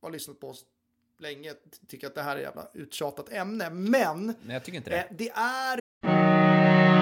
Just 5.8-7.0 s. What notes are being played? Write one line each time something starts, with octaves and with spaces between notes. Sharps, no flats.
D#3 F#3